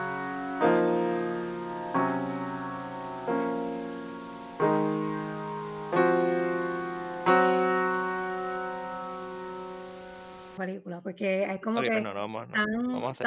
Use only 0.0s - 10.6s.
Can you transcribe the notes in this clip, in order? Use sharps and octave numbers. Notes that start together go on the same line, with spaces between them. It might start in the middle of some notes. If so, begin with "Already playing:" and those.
Already playing: C#3 F#3 F#4
F3 A#3 D#4
C3 F#3 C#4 F#4
F3 A#3 C#4
D#3 G#3 D#4
F3 C4 F#4
F#3 C4 F#4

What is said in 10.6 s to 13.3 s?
película, porque hay como que no, no, vamos, no, tan- vamos a hacer.